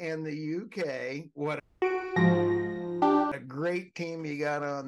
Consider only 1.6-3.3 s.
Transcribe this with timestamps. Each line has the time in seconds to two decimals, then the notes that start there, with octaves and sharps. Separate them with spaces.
1.82 F#4 D7
2.16 G#2 F3 A#6
3.02 D4 G4